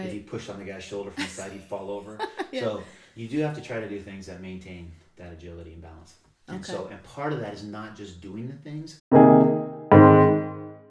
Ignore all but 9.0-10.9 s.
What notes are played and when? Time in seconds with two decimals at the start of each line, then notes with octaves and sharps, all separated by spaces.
9.11 C3 D#3 A#3 D#4 G#4
9.92 G#2 D#3 G#3 C4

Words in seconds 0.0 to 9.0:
If you push on the guy's shoulder from the side, he'd fall over. Yeah. So you do have to try to do things that maintain that agility and balance. And so, and part of that is not just doing the things.